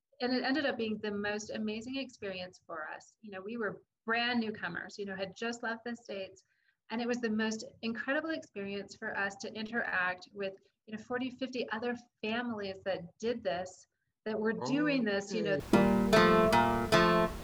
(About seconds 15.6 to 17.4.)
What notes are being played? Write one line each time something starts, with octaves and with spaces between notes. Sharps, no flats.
A#2 G3 A#3
F3 A3
A#2
F3 A3